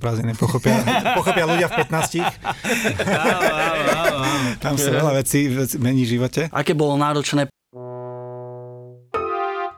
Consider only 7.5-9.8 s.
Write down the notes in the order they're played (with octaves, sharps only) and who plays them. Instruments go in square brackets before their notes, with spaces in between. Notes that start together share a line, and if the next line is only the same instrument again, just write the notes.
[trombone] B2
[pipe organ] F4 G4 [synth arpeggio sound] A4 [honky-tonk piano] D#6